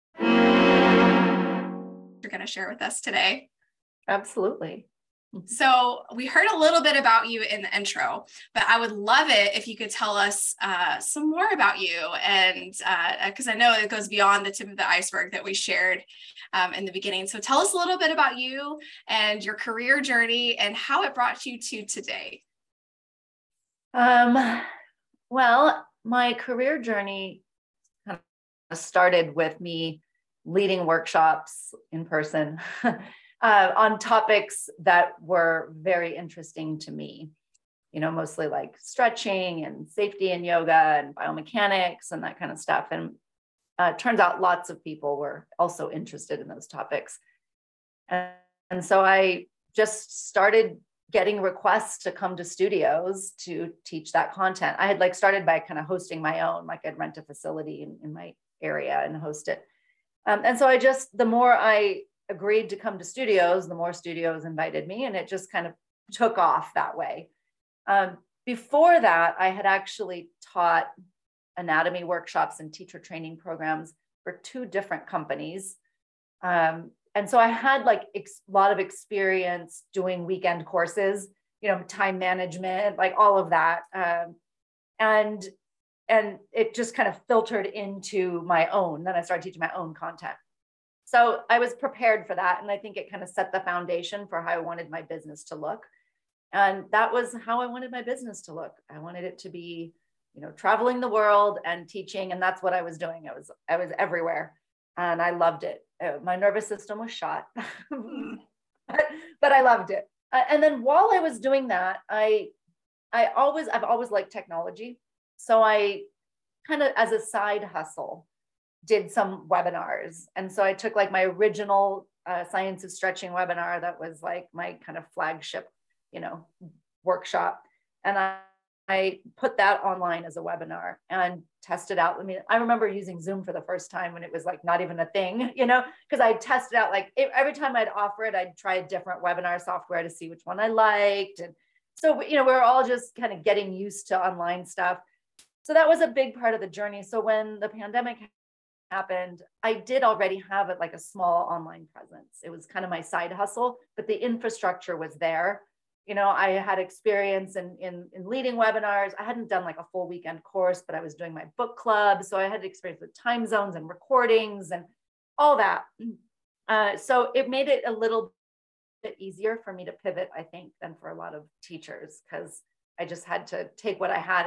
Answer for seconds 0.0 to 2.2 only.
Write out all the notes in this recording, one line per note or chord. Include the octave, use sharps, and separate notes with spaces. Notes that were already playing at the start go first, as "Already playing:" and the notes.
F#3 A#3 C4 C#4 E4